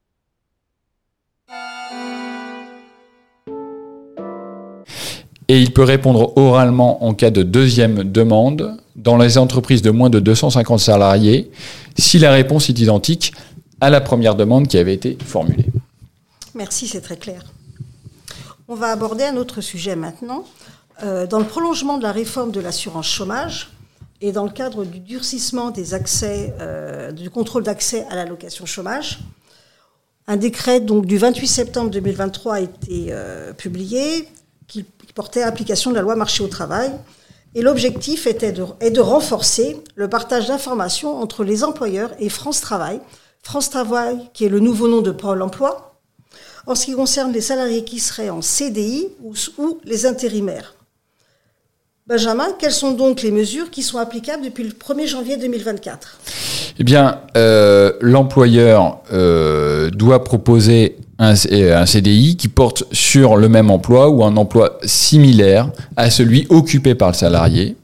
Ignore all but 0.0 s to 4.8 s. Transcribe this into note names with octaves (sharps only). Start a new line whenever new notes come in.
B3 F5 F#5 A5 F6
A3 B3 G4 B4
C#4 A4
G3 F4 A#4 B4 D5 E5